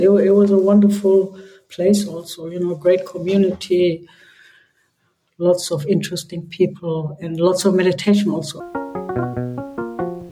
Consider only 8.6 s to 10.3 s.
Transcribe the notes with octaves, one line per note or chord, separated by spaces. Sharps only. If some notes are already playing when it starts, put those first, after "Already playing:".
Already playing: F4
C#4 A#4
F#3 G#4
F#4
B2 F4
F#4
B2
C#4
A#3 F4
F3 F#4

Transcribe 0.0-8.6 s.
it. It was a wonderful place also, you know, great community, lots of interesting people and lots of meditation also.